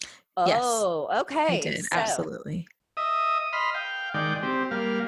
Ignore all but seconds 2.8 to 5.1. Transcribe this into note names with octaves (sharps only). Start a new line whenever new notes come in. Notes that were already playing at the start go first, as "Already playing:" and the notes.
D#5 E5 D#6
D#5 B5 C6 F6
F5 G5
D#3 G#3 D5 G5
C4 G4
G3 A#3 F5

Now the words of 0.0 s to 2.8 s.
Yes. Oh, okay. I did so- absolutely.